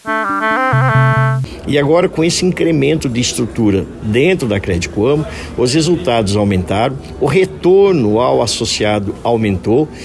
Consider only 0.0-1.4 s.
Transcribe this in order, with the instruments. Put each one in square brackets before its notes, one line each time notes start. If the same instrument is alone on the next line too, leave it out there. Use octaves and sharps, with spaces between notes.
[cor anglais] A3 [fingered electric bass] D4
[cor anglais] G3
[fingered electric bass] D4
[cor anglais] A3
[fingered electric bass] D4
[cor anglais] C4
[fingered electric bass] C3 [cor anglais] A3
[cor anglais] C4
A3
[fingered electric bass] C3
C3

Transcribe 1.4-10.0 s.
E agora, com esse incremento de estrutura dentro da Crédito Amo, os resultados aumentaram, o retorno ao associado aumentou